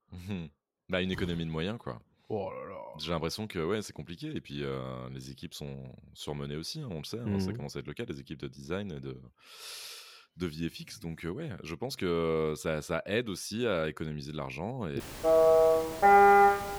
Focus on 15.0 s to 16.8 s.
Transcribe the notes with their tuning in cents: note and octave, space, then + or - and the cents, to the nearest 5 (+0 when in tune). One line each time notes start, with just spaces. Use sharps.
E3 -40
G3 +40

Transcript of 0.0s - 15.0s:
Mhm. Bah, une économie de moyens, quoi. Oh là là. J'ai l'impression que ouais, c'est compliqué. Et puis, euh, les équipes sont surmenées aussi, hein, on le sait. hein, Ça Mhm. commence à être le cas, les équipes de design et de, de VFX. Donc, euh, ouais, je pense que ça, ça aide aussi à économiser de l'argent et